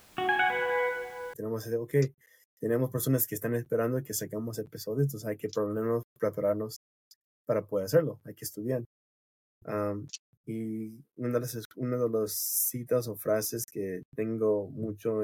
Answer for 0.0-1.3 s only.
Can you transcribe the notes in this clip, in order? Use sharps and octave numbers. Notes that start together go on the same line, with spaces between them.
F#4
G#5
F#5
B4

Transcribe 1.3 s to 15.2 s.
Tenemos ese, ok, tenemos personas que están esperando que sacamos episodios, entonces hay que prepararnos para poder hacerlo. Hay que estudiar. Y una de, las, una de las citas o frases que tengo mucho